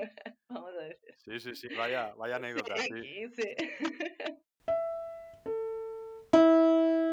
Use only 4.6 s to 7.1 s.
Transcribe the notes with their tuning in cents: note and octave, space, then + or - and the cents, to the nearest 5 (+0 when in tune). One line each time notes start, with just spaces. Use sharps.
E5 +10
A4 +25
E4 -20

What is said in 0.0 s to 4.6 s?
Vamos a decir. Sí, sí, sí, vaya, vaya anécdota. Sí, sí.